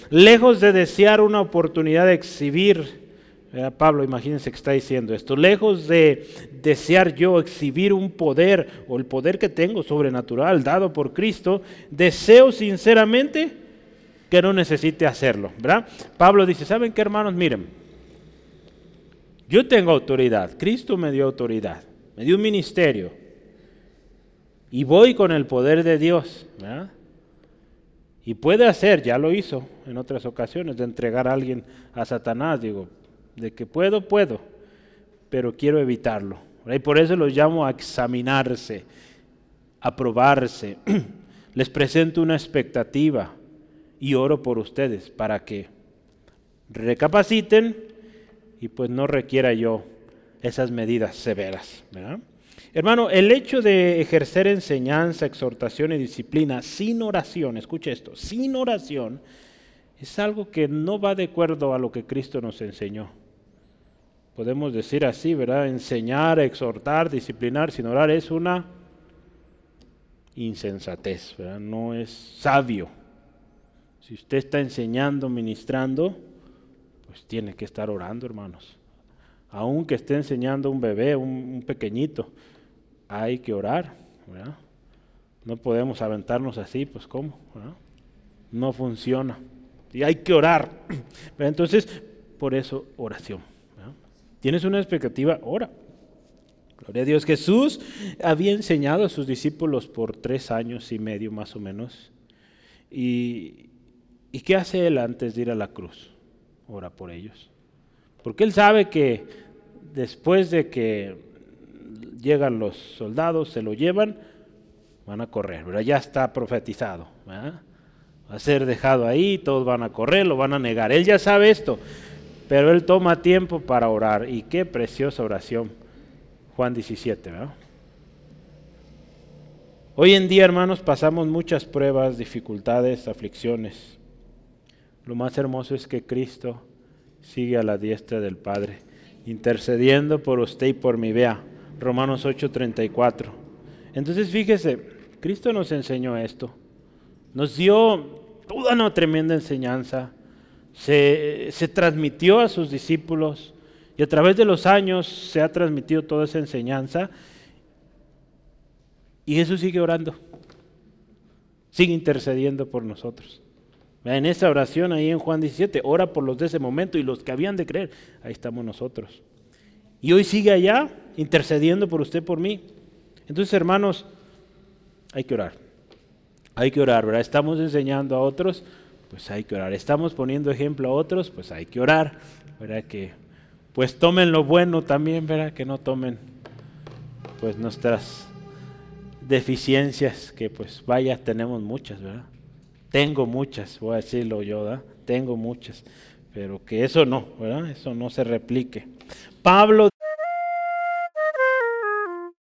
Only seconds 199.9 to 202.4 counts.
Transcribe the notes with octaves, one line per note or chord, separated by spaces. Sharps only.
D#5
D#5
F5
D#5
D#5
C5
A#4
G#4
F4